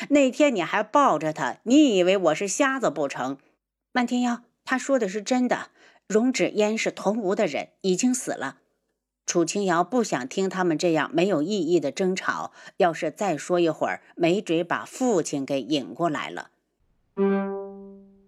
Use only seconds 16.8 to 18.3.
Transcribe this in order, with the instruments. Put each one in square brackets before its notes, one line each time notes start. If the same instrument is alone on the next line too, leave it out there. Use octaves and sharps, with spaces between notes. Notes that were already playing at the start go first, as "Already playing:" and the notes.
[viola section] G3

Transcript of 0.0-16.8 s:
那天你还抱着她，你以为我是瞎子不成？”漫天妖，他说的是真的。荣芷嫣是同吴的人，已经死了。楚清瑶不想听他们这样没有意义的争吵，要是再说一会儿，没准把父亲给引过来了。